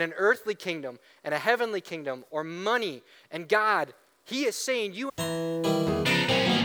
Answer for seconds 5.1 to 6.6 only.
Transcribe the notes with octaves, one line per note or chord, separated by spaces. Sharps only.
E3 E5 A#5 C6
D#3 G3 E4
E2 G#4
C#3 F3 D4 D#4 B4 D#5 F5
F#2 B2 E3 C4 C#4
G2 D#3 A#3 B3 F#4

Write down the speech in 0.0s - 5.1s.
an earthly kingdom and a heavenly kingdom or money and God, he is saying you